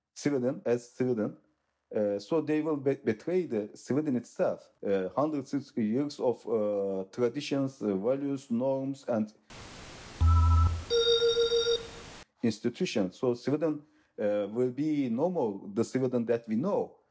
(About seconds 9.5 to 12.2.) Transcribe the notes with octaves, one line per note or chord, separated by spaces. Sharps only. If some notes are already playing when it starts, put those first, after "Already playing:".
E2
A#4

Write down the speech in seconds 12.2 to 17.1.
institutions. So Sweden uh, will be no more the Sweden that we know.